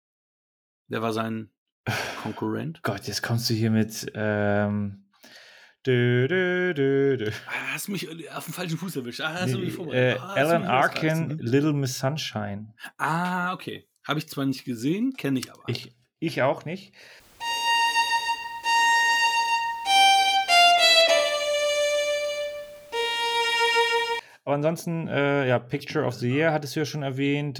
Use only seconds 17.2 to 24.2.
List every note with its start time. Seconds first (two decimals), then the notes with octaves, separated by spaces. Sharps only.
17.43 A#5
18.65 A#5
19.87 G5
20.49 F5
20.79 E5
21.10 D5
22.94 A#4